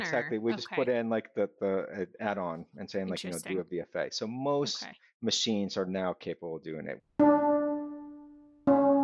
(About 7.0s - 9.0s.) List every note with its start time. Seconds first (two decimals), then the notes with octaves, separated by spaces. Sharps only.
7.20 D4
8.67 C#4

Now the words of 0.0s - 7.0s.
Exactly. We just put in like the the uh, add-on and saying like you know do a VFA. So most Okay. machines are now capable of doing it.